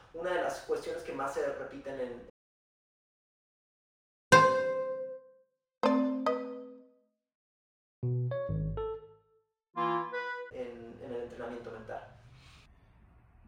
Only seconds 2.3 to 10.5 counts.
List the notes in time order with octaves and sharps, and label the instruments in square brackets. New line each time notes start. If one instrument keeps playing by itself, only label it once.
[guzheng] C5
[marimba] A3 C4 [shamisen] C5 D5
[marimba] B4 [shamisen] D#5
[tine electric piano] B2
C#5
G#1
A4
[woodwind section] E3 A#3 E4 F4
B4